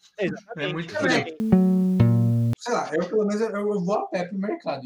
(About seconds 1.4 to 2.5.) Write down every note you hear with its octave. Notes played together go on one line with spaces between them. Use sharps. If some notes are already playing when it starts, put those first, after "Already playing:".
Already playing: A3
F#3
A#2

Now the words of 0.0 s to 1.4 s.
Exatamente. É muito frio.